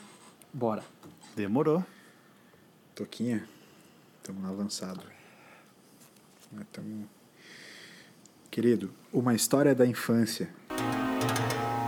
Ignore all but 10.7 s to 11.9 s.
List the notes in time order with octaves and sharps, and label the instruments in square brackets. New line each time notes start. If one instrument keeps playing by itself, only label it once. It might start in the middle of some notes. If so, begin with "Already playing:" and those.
Already playing: [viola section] C4 D#4 F#4
[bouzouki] A#2
A2
A#2
A2
A#2
A#2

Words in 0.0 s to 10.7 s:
Bora. Demorou. Toquinha, estamos avançado. Tamo- Querido, uma história da infância